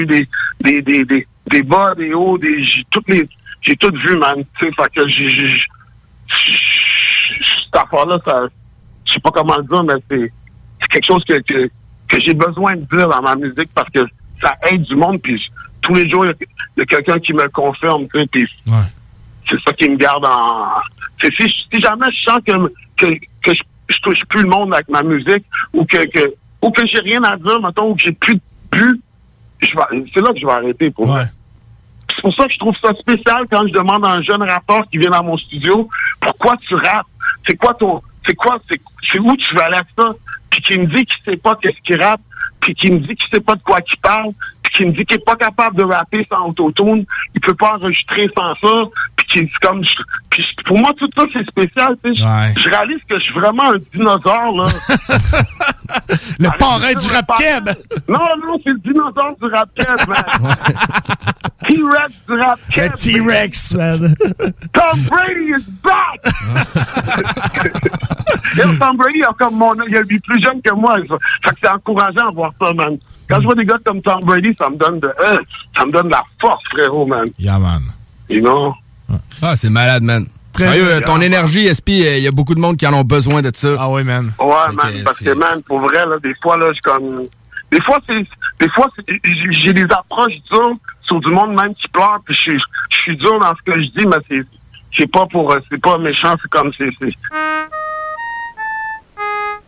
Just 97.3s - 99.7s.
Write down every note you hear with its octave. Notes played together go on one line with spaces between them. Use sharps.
D#4
D#5
A#5
A5
G#4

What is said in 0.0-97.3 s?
eu des, des, des, des, des bas, des hauts, des, j'ai toutes les, j'ai tout vu, man. Tu sais, fait que j'ai- cette affaire-là, ça, je sais pas comment le dire, mais c'est, c'est quelque chose que, que, que j'ai besoin de dire dans ma musique parce que ça aide du monde, puis tous les jours, il y a- quelqu'un qui me confirme, puis c'est ça qui me garde en... Si, si jamais je sens que, que, que je, je touche plus le monde avec ma musique ou que, que ou que j'ai rien à dire, mettons, ou que j'ai plus de but, c'est là que je vais arrêter pour c'est pour ça que je trouve ça spécial quand je demande à un jeune rappeur qui vient dans mon studio, pourquoi tu rappes? C'est quoi ton, c'est quoi, c'est, où tu vas aller avec ça? Puis qui me dit qu'il sait pas qu'est-ce qu'il rappe, puis qui me dit qu'il sait pas de quoi il parle, puis qui me dit qu'il est pas capable de rapper sans autotune, il peut pas enregistrer sans ça, puis qui c'est comme, je- puis pour moi tout ça c'est spécial, tu sais. Je- Je réalise que je suis vraiment un dinosaure là. Le parrain du rap keb. Non, non, c'est le dinosaure du rap keb, man. T-Rex du rap keb. Le T-Rex, man. Tom Brady is back! Tom Brady a comme mon il est plus jeune que moi. ça. Fait que c'est encourageant de voir ça, man. Quand je vois des gars comme Tom Brady, ça me donne de euh, ça me donne de la force, frérot, man. Yeah, man. You know? Ah, c'est malade, man. Très Sérieux, bien. ton énergie, SP, il y a beaucoup de monde qui en ont besoin de ça. Ah oui, man. Ouais, man, parce que, man, pour vrai, là, des fois, là, je comme... Des fois, c'est... Des fois, c'est- j'ai des approches dures sur du monde même qui pleure, puis je suis- je suis dur dans ce que je dis, mais c'est... C'est pas pour... euh, C'est pas méchant, c'est comme... C'est c'est-